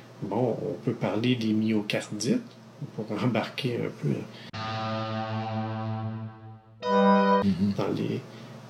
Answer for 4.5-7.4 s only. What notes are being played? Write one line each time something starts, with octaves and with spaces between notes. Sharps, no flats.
A2
G3 B4 D#5